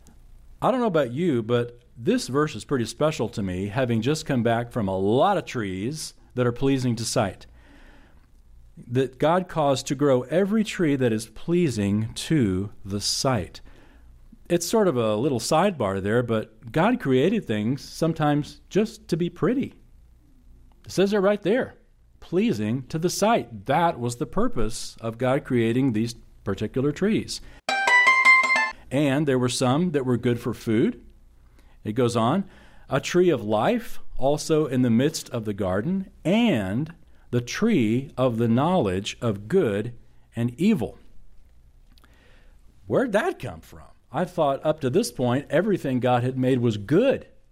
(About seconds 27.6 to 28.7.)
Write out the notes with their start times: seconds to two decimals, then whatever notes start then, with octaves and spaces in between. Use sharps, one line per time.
27.69 G5
27.87 B5
28.07 C6
28.25 C6
28.43 C6
28.56 A5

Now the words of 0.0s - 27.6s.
I don't know about you, but this verse is pretty special to me, having just come back from a lot of trees that are pleasing to sight. That God caused to grow every tree that is pleasing to the sight it's sort of a little sidebar there, but God created things sometimes just to be pretty. It says it right there pleasing to the sight. That was the purpose of God creating these particular trees.